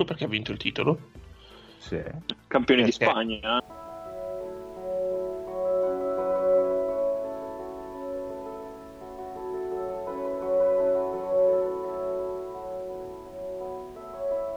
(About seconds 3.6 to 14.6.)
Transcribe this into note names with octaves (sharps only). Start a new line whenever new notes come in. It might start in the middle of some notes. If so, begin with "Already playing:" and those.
Already playing: A3 F#5
E4 E5
F#5
F#3 E5
A3 E4
F#3
A3 E4
F#3 C#5
E5
C#4 E4 F#5
E5
F#3 B4
B4
C#5
C#4 E4 C#5
B4
A3 C#5
C#4 E4 A4
A4
A3 F#4
A4
C#4 E4 A4
B4
A3 A4
B4
A4
E4
A3 F#4
F#4
E4 A4
A4
F#3 A4
A4
C#4 E4 B4
B4
F#3 C#5
B4
C#4 E4 A4
F#4
F#3 A4
C#5
B4
A3 E4 A4
B4
F#3 E5
A3 E4
F#3 F#5
B3 E4
F#3
B3 E4
A3 E5
C#5
E4 E5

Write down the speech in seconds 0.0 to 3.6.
perché ha vinto il titolo. Sì. campione di Perché? Spagna,